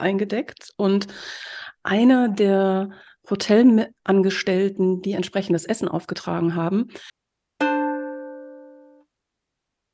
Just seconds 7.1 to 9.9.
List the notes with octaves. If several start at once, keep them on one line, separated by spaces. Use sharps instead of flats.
D4 C5 A5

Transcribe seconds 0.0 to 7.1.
eingedeckt. Und einer der Hotelangestellten, die entsprechendes Essen aufgetragen haben,